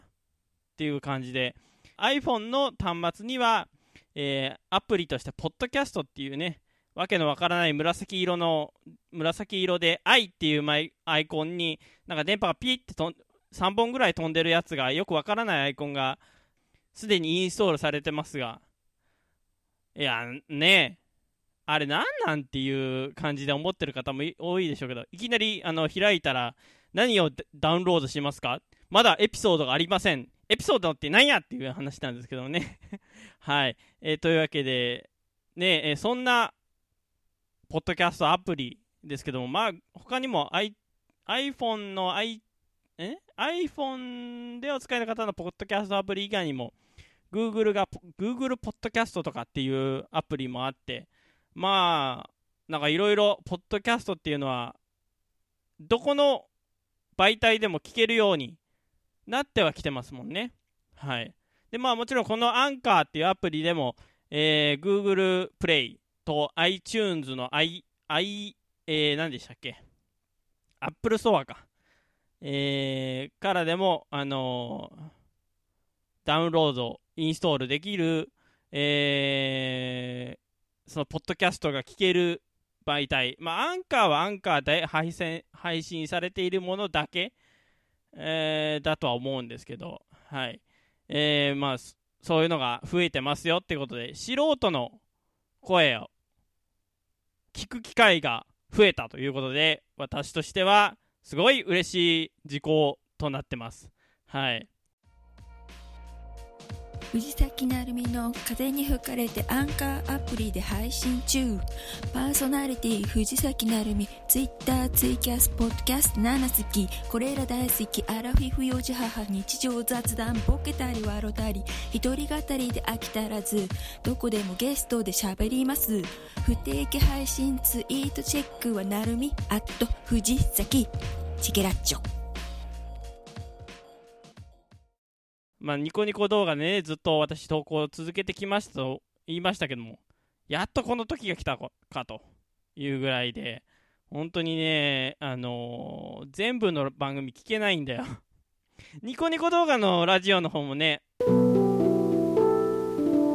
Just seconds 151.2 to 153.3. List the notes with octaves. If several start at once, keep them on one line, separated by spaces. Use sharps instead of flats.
B4
B2 F#3 B3 A4
G4
E4
F#4
E4
A4
G4
D4
E4
D4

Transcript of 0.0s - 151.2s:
っていう感じで、iPhone の端末には、えー、アプリとして、ポッドキャストっていうね、わけのわからない紫色の、紫色で、愛っていうマイアイコンに、なんか電波がピーってとん、3本ぐらい飛んでるやつが、よくわからないアイコンが、すでにインストールされてますが、いや、ねえ、あれなんなんっていう感じで思ってる方も多いでしょうけど、いきなり、あの、開いたら、何をダウンロードしますか？まだエピソードがありません。エピソードって何やっていう話なんですけどね。はい。えー、というわけで、ねえー、そんな、ポッドキャストアプリですけども、まあ、他にも I、iPhone の i、え ?iPhone でお使いの方のポッドキャストアプリ以外にも、Google が、Google ポッドキャストとかっていうアプリもあって、まあ、なんかいろいろ、ポッドキャストっていうのは、どこの媒体でも聞けるようになってはきてますもんね。はい。で、まあもちろんこのアンカーっていうアプリでも、えー、Google Play と iTunes の i、i、えー、何でしたっけ ?Apple Store か。えー、からでも、あのー、ダウンロード、インストールできる、えー、その、ポッドキャストが聞ける媒体。まあ、アンカーはアンカーで配信、配信されているものだけえー、だとは思うんですけど、はい。えー、まあ、そういうのが増えてますよってことで、素人の声を聞く機会が増えたということで、私としては、すごい嬉しい事項となってます。はい。藤崎なるみの風に吹かれてアンカーアプリで配信中。パーソナリティ藤崎なるみツイッターツイキャスポッドキャスト7好きこれら大好きアラフィフ幼児母日常雑談ボケたり笑たり。一人語りで飽きたらず。どこでもゲストで喋ります。不定期配信ツイートチェックはなるみアット藤崎。チケラッチョ。まあ、ニコニコ動画でね、ずっと私投稿を続けてきましたと言いましたけども、やっとこの時が来たかというぐらいで、本当にね、あのー、全部の番組聞けないんだよ。ニコニコ動画のラジオの方もね、